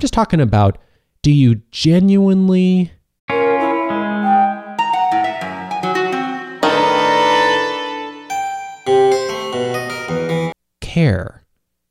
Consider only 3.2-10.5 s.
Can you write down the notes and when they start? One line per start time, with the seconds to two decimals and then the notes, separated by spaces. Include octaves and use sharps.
3.30 C#4 F4 A#4
3.59 E4
3.90 G#3
4.23 G5
4.79 A#5
4.93 F#5
5.12 A2
5.24 E5
5.41 F#2
5.71 G#5
5.83 F#3
5.95 F#4
6.12 C4
6.63 A2 D#3 D4 A4 B4 A#5
8.30 G5
8.87 C3
9.12 C5
9.29 A3
9.53 B2
9.74 D#5
9.90 A#4
10.09 E2
10.29 E3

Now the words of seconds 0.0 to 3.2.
just talking about do you genuinely